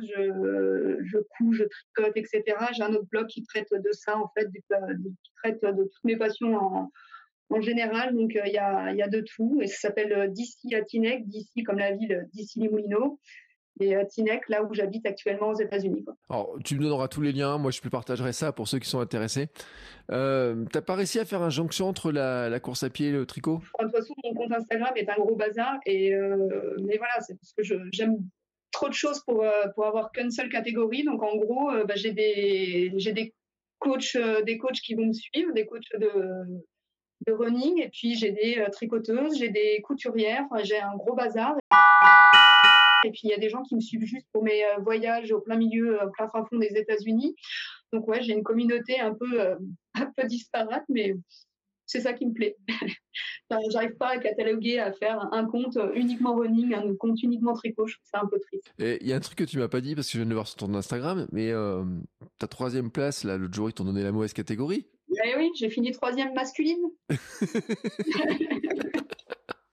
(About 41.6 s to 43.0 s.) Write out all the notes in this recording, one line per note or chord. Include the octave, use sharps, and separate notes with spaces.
G#5 B5 D6 F#6 B6
G#5 B5 D6 F#6 B6
F6 A#6 D#7 F#7
F6 A#6 D#7 F#7